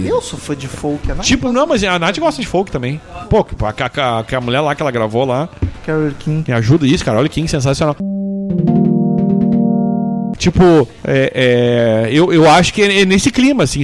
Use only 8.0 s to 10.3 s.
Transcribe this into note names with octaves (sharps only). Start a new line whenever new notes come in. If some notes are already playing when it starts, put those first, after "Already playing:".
Already playing: G3
F3
D#3
A#3
G3
A#3
G3
G3
A#3
A#3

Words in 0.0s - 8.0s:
Eu sou fã de folk. A Nath Tipo, não, mas a Nath gosta de folk também. Pô, a, a, a, mulher lá que ela gravou lá, Carol King. me ajuda isso, cara. Olha que sensacional.